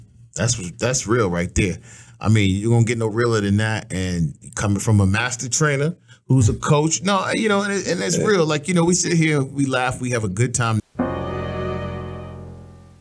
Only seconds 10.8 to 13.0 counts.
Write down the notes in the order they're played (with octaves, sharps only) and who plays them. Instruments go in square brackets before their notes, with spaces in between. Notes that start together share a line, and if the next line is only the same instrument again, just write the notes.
[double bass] F1 [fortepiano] C#2 C5 [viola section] F#3 D5 D#5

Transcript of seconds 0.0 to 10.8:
That's that's real right there. I mean, you're gonna get no realer than that. And coming from a master trainer who's a coach, no, you know, and, it, and it's real. Like you know, we sit here, we laugh, we have a good time.